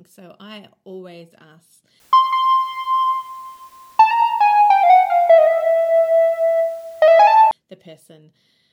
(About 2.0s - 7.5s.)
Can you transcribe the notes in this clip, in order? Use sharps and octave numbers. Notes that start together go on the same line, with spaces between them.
C6
C6
A5
A#5
G#5
G5
F5
F#5
F5
E5
D#5
E5
D#5
E5
G#5
A5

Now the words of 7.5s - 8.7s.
the person